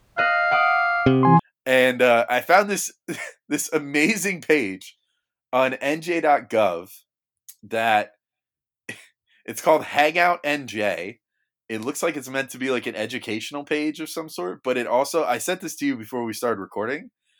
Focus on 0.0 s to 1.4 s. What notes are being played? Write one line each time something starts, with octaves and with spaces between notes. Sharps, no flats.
D#5 F5 F#6
F#5 D6 D#6
C3
E3 G#5 C6